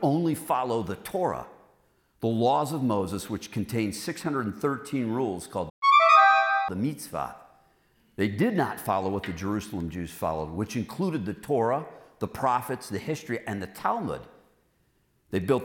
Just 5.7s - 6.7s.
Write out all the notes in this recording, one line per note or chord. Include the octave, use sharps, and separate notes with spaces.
C#6
D6
E5
D#6
G5